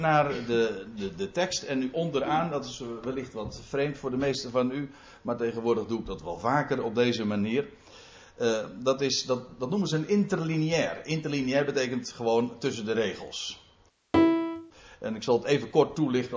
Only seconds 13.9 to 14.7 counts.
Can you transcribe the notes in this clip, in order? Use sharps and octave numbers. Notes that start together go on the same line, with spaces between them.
E4